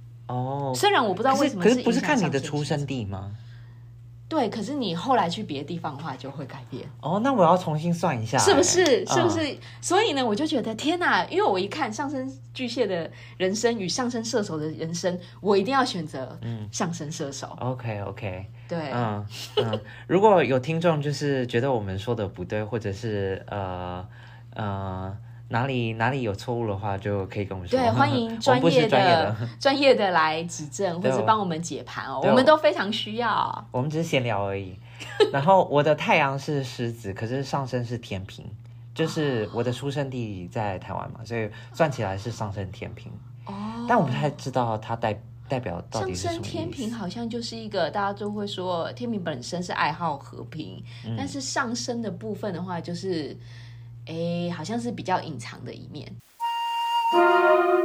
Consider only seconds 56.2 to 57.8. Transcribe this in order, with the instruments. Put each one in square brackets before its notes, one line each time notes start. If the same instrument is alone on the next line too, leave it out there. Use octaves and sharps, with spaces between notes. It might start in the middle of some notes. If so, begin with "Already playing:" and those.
[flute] A#5
[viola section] F4 F#4 D#5